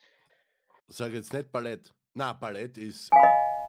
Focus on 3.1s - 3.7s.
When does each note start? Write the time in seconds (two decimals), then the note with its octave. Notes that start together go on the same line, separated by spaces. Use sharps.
3.12 G#5
3.16 F5
3.20 B5
3.23 D#5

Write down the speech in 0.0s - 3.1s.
Sag jetzt nicht Ballett. Na, Ballett ist,